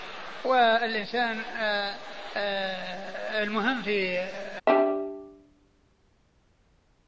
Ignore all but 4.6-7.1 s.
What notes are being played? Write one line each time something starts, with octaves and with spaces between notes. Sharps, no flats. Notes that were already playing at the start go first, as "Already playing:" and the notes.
G3 D4 E5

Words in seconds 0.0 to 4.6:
والإنسان آه، آه، المهم في